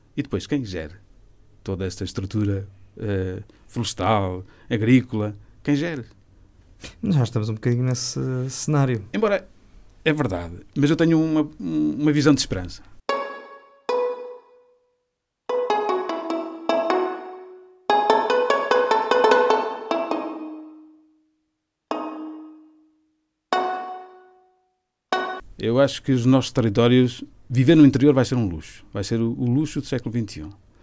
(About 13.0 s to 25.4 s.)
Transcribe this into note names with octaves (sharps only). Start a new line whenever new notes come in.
C#5
B4
B4
G#4
F#4
E4
E4
E4
F#4
G#4
A4
B4
C#5
B4
A4
B4
A4
B4
A4
E4
D#4
D#4
F#4
F#4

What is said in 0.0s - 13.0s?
E depois, quem gere toda esta estrutura uh, florestal, agrícola? Quem gere? Já estamos um bocadinho nesse cenário. Embora é verdade, mas eu tenho uma, uma visão de esperança.